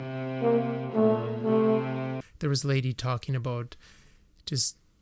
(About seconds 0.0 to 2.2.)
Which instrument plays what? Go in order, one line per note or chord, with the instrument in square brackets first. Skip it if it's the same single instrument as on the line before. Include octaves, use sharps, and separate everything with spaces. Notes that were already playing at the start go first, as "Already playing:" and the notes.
Already playing: [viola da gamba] C3
[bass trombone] A#3
[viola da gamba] A#2 [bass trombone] A3
[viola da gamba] C3 [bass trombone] A3